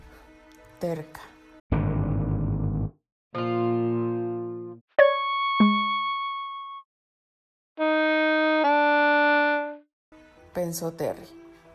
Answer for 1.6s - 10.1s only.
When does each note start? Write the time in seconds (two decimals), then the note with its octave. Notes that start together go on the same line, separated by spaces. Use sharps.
1.71 G#1 G2 A#2 D3
3.35 A#2 F3 F4
4.99 C#5 D5 C#6 G#6
5.60 G#3
7.80 D#4
8.64 D4